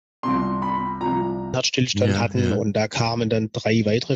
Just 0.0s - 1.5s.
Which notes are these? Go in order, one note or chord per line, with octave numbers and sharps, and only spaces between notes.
C2 C3 F3 C6
B5
C2 C3 F3 A#5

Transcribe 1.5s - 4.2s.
Herzstillstand ja, hatten. Ja. Und da kamen dann drei weitere